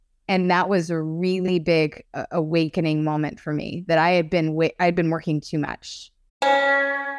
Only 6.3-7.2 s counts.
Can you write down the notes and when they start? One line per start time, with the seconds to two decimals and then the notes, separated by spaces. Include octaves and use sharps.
6.42 C#4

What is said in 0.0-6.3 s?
And that was a really big uh, awakening moment for me that I had been wa- I'd been working too much,